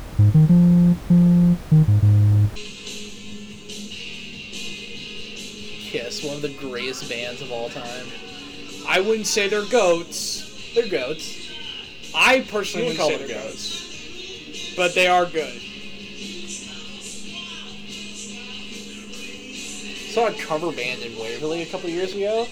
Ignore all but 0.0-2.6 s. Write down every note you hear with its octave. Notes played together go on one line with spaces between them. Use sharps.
G#2
D#3
F3
F3
D#3
G#2
G#2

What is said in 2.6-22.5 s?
Kiss, one of the greatest bands of all time. I wouldn't say they're goats. They're goats. I personally would call them goats. goats, but they are good. saw a cover band in Waverly a couple years ago.